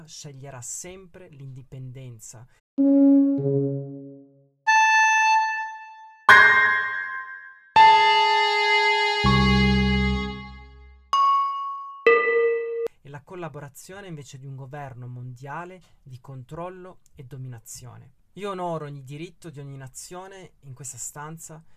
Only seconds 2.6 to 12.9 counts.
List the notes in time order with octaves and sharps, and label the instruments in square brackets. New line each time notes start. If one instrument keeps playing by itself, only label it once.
[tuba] C#4
C#3
[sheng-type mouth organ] A5
[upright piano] C6 G6 G#6 A#6 C7
[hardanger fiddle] G#4 [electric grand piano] A5
[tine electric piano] C2 C#6
[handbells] C#6
A#4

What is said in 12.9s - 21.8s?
e la collaborazione invece di un governo mondiale di controllo e dominazione. Io onoro ogni diritto di ogni nazione in questa stanza